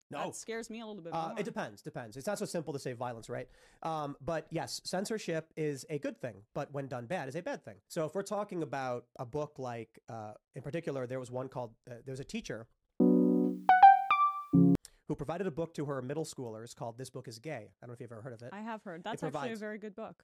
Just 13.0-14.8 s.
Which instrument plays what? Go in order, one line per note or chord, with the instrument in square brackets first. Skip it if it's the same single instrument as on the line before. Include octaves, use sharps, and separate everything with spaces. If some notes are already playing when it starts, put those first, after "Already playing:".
Already playing: [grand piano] F#3 B3 D4
[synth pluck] F#5
G5
D6
[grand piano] C#3 F3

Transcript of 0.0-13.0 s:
No. that scares me a little bit Uh, more. it depends. Depends. It's not so simple to say violence, right? Um, but yes, censorship is a good thing, but when done bad, is a bad thing. So if we're talking about a book like, uh, in particular, there was one called. Uh, there was a teacher